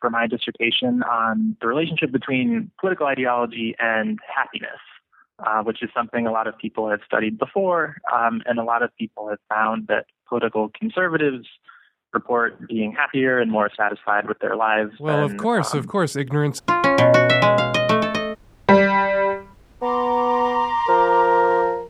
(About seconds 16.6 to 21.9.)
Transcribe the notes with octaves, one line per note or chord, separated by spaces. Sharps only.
F4
C#4
B2
F#4
E5
G#3
F5
D#5
A3
A4
D#5
G3
B3 A#5 C6 D6
F3 A#4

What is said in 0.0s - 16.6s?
for my dissertation on the relationship between political ideology and happiness, uh, which is something a lot of people have studied before, um, and a lot of people have found that political conservatives report being happier and more satisfied with their lives. Well, than, of course, um, of course, ignorance